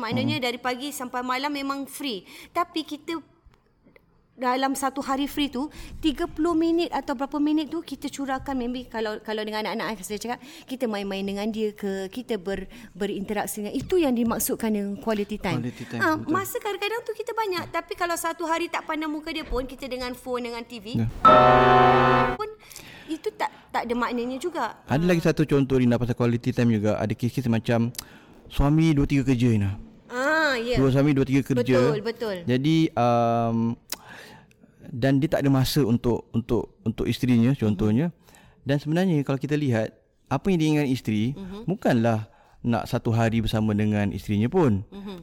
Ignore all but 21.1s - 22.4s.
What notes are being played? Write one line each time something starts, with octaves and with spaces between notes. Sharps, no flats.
C3 B3 C4 F#4 G4 A4 D#5 E6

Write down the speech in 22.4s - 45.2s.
pun itu tak tak ada maknanya juga ada ha. lagi satu contoh Rina pasal quality time juga ada kes-kes macam suami dua tiga kerja Rina Ah, ya. Dua suami dua tiga kerja. Betul, betul. Jadi um, dan dia tak ada masa untuk untuk untuk isterinya contohnya mm-hmm. dan sebenarnya kalau kita lihat apa yang diinginkan isteri mm-hmm. bukanlah nak satu hari bersama dengan isterinya pun mm-hmm.